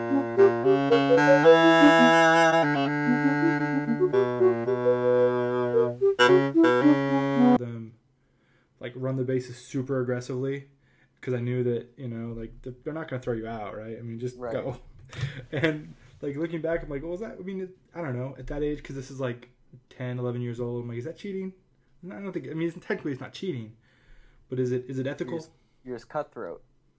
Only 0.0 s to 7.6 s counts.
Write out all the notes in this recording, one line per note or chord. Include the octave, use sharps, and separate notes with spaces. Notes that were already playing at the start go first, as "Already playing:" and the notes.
Already playing: A#2
C#4
A#2 G4
C#3 G4
C#3 A#4
B4
D3
C#5
E3 B4
E4
D4
B3
E3
D3
C#3
D3
B3
C#4
E4
D3 D4
C#4
D3 A#3
F#4
B2 G4
A#2 F#4
B2 G4
B4
B4
A#4
G4
B2
C#3 F#4
E4
B2
C#3 D4
C#4
B3